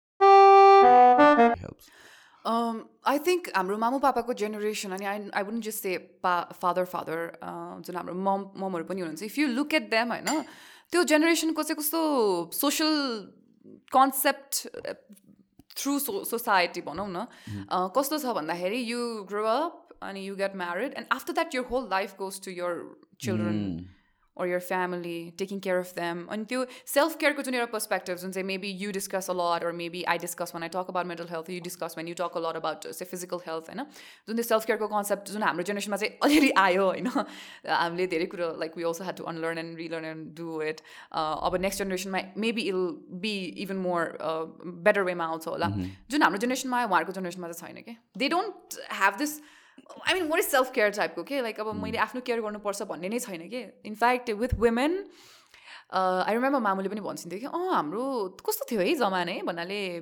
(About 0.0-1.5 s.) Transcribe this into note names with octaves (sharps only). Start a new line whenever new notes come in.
G4
B3
D4
A#3